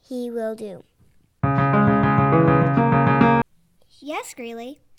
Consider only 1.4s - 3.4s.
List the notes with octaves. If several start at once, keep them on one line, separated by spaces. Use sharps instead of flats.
C#3
C#3
G#3
C#3
C#3
C#3
E3
C#3
C#3
A#3
C#3
C#3
A#3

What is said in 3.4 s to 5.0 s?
Yes, Greeley,